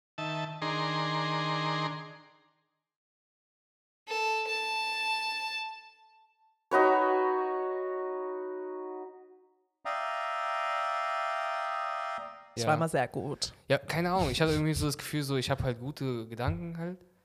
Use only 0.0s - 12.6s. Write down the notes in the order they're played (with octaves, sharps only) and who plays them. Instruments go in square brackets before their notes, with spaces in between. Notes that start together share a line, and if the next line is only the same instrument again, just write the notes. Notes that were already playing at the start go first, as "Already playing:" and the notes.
[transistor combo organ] D#3 E5 A5
D#3 D4 G#4 A#5 C6
[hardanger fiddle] A4
A5
[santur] D#4 F#4 B4 C#5
[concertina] D5 E5 F5 G5 A#5 D#6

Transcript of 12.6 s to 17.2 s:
Ich ja. war immer sehr gut. Ja, keine Ahnung. Ich hatte irgendwie so das Gefühl, so ich habe halt gute Gedanken halt